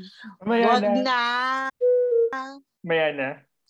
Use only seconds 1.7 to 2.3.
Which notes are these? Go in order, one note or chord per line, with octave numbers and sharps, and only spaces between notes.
B4
A#4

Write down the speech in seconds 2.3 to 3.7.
Mamaya na.